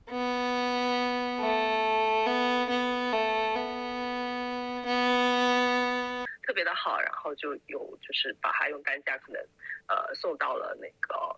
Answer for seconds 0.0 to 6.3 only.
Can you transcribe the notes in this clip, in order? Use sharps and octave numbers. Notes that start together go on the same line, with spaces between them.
B3
A3
B3
B3
A3
B3
B3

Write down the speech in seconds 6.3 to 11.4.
特别的好，然后就有就是把他用担架可能呃送到了那个